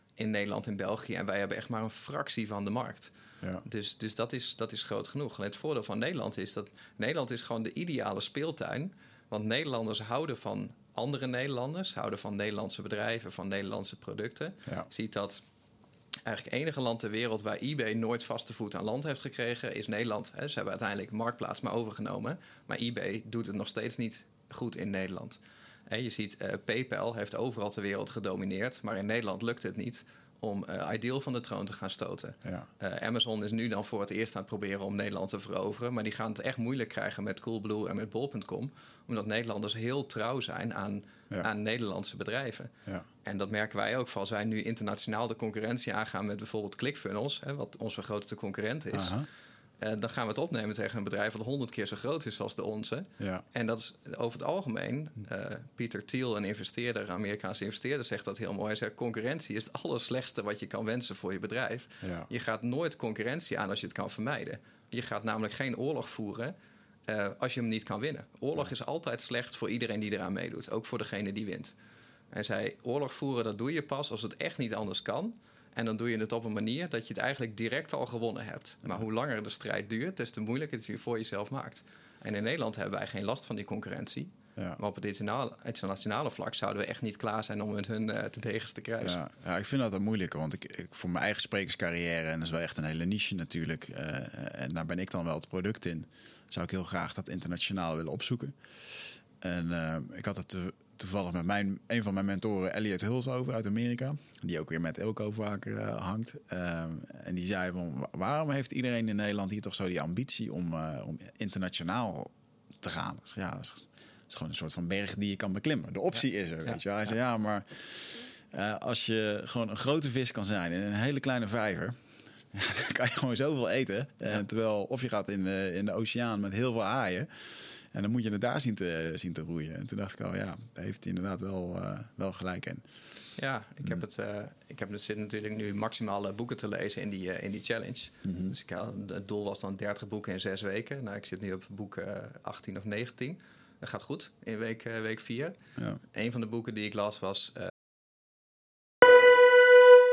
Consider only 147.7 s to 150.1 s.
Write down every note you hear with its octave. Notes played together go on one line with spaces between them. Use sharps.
B4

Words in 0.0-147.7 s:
in Nederland en België en wij hebben echt maar een fractie van de markt. Ja. Dus, dus dat, is, dat is groot genoeg. En het voordeel van Nederland is dat Nederland is gewoon de ideale speeltuin. Want Nederlanders houden van andere Nederlanders, houden van Nederlandse bedrijven, van Nederlandse producten. Ja. ziet dat eigenlijk het enige land ter wereld waar eBay nooit vaste voet aan land heeft gekregen, is Nederland. Ze hebben uiteindelijk Marktplaats maar overgenomen. Maar eBay doet het nog steeds niet goed in Nederland. je ziet, uh, PayPal heeft overal ter wereld gedomineerd, maar in Nederland lukt het niet om uh, Ideal van de troon te gaan stoten. Ja. Uh, Amazon is nu dan voor het eerst aan het proberen om Nederland te veroveren. Maar die gaan het echt moeilijk krijgen met Coolblue en met Bol.com. Omdat Nederlanders heel trouw zijn aan, aan Nederlandse bedrijven. Ja. En dat merken wij ook. Als wij nu internationaal de concurrentie aangaan met bijvoorbeeld ClickFunnels... Hè, wat onze grootste concurrent is... Uh, dan gaan we het opnemen tegen een bedrijf dat honderd keer zo groot is als de onze. Ja. En dat is over het algemeen, uh, Pieter Thiel, een investeerder, Amerikaanse investeerder, zegt dat heel mooi. Hij zegt: concurrentie is het allerslechtste wat je kan wensen voor je bedrijf. Ja. Je gaat nooit concurrentie aan als je het kan vermijden. Je gaat namelijk geen oorlog voeren uh, als je hem niet kan winnen. Oorlog is altijd slecht voor iedereen die eraan meedoet, ook voor degene die wint. Hij zei: oorlog voeren, dat doe je pas als het echt niet anders kan. En dan doe je het op een manier dat je het eigenlijk direct al gewonnen hebt. Maar hoe langer de strijd duurt, des te moeilijker het je voor jezelf maakt. En in Nederland hebben wij geen last van die concurrentie. Ja. Maar op het internationale vlak zouden we echt niet klaar zijn om met hun uh, te tegens te kruisen. Ja, ja, ik vind dat een moeilijker. Want ik, ik, voor mijn eigen sprekerscarrière, en dat is wel echt een hele niche natuurlijk. Uh, en daar ben ik dan wel het product in. Zou ik heel graag dat internationaal willen opzoeken. En uh, ik had het toevallig met mijn, een van mijn mentoren, Elliot Huls, over uit Amerika. Die ook weer met Elko vaker uh, hangt. Uh, en die zei van, waarom heeft iedereen in Nederland hier toch zo die ambitie om, uh, om internationaal te gaan? Dus ja, dat is, is, gewoon een soort van berg die je kan beklimmen. De optie is er, weet je. Hij zei, ja, maar als je gewoon een grote vis kan zijn in een hele kleine vijver Ja, dan kan je gewoon zoveel eten. En terwijl, of je gaat in de, in de oceaan met heel veel haaien. En dan moet je het daar zien te, zien te roeien. En toen dacht ik al, ja, daar heeft hij inderdaad wel, uh, wel gelijk in. Ja, ik heb, het, uh, ik heb zit natuurlijk nu maximale boeken te lezen in die, uh, in die challenge. Mm -hmm. Dus ik, het doel was dan 30 boeken in zes weken. Nou, ik zit nu op boek 18 of 19. Dat gaat goed in week, week 4. Ja. Een van de boeken die ik las was